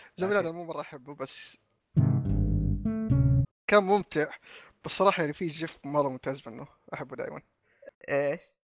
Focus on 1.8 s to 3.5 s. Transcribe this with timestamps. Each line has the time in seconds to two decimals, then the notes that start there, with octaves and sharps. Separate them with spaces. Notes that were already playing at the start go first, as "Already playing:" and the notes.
1.97 G#2 C3 D#3 E3
2.25 G#1 G2
2.85 A3
3.10 D1 C3 C#4